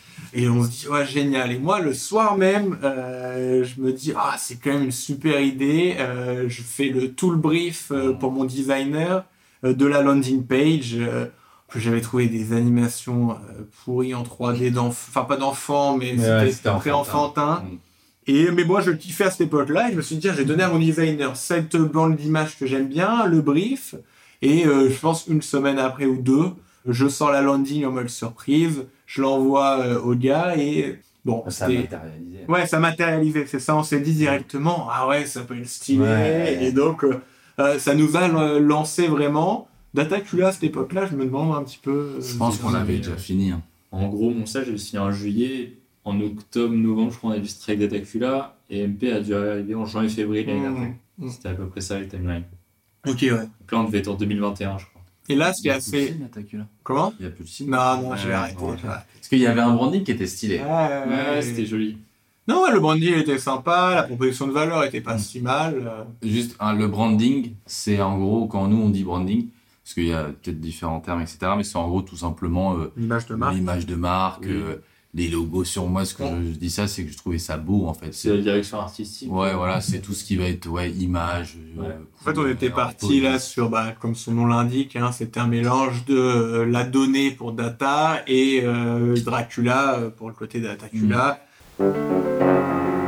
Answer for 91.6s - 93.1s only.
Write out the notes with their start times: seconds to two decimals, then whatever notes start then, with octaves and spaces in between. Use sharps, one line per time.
91.79 G2 D3
91.94 A3
92.09 F#2 F#3
92.25 C4
92.40 F#1 F#2
92.55 C#3
92.70 F2
92.85 F#3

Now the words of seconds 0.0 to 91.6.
Et on se dit, ouais, génial. Et moi, le soir même, euh, je me dis, ah, c'est quand même une super idée. Euh, je fais le tout le brief euh, pour mon designer de la landing page. euh, que j'avais trouvé des animations euh, pourries en 3D d'enfants, enfin pas d'enfants, mais ouais, c'était très enfantin. enfantin. Mm. Et, mais moi, je kiffais à cette époque-là, et je me suis dit, tiens, j'ai donné à mon designer cette bande d'images que j'aime bien, le brief, et euh, je pense une semaine après ou deux, je sors la landing en mode surprise, je l'envoie euh, au gars, et bon, Ça matérialisé. Ouais, ça matérialisé, c'est ça, on s'est dit directement, ah ouais, ça peut être stylé, Ouais. et donc, euh, euh, ça nous a euh, lancé vraiment. Datacula, à cette époque-là, je me demande un petit peu... euh, Je pense qu'on l'avait déjà fini. hein. En gros, mon stage, j'ai fini en juillet. En octobre, novembre, je crois, on a dû strike Datacula. Et MP a dû arriver en janvier, février l'année Mmh. Mmh. C'était à peu près ça, les timelines. Ok, ouais. Donc là, on devait être en 2021, je crois. Et là, ce qui est Il y a plus de assez... signes, Atacula. Comment? Il y a plus de signes. Non, non, j'ai Ouais, arrêté. ouais. Parce qu'il y avait un branding qui était stylé. Ouais, Ouais, c'était joli. Non, ouais, le branding était sympa, la proposition de valeur était pas Mm. si mal. euh. Juste, hein, le branding, c'est en gros, quand nous on dit branding, parce qu'il y a peut-être différents termes, etc., mais c'est en gros tout simplement euh, L'image de marque. l'image de marque, Oui. euh, les logos sur moi. Ce que Ouais. je, je dis ça, c'est que je trouvais ça beau en fait. C'est la direction artistique. Ouais, voilà, c'est tout ce qui va être ouais, image. euh. En fait, on était parti là sur, bah, comme son nom l'indique, hein, c'était un mélange de euh, la donnée pour data et euh, Dracula pour le côté Datacula.